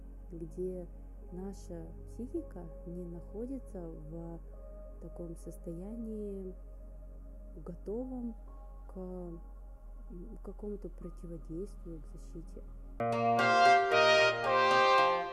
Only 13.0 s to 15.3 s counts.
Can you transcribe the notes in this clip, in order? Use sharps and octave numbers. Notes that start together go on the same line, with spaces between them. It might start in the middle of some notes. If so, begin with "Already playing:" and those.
Already playing: A#2
A#3
G4 C5 F5
G4
A#2 A#4 D#5
A#2
D#4 G4 C5
D#4
F3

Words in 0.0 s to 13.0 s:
где наша психика не находится в таком состоянии готовом к какому-то противодействию, к защите.